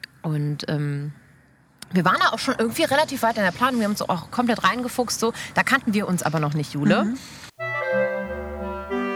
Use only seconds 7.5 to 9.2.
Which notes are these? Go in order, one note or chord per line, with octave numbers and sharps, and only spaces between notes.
B2 E5
D5
C5
G3
D2
G3
B3 G4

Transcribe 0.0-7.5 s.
Und ähm, wir waren da auch schon irgendwie relativ weit in der Planung. Wir haben uns auch komplett reingefuchst. So. Da kannten wir uns aber noch nicht, Jule.